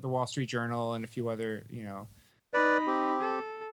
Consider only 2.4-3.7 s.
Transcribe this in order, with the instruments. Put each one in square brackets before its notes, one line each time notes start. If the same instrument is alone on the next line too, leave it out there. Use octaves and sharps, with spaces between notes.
[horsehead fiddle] D#4 B5 [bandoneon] B4 D5
[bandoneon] C4 G4
[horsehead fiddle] A4